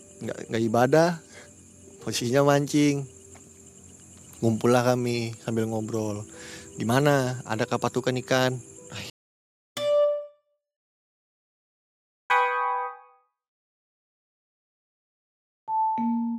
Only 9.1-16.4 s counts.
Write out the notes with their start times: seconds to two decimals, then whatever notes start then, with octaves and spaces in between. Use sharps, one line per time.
9.77 D5
12.30 B4 G5 G#5 B5 C#6 D#6
15.68 A5
15.98 A#3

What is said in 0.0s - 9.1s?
nggak ibadah posisinya mancing. Ngumpullah kami sambil ngobrol. Gimana? Ada kapatukan ikan?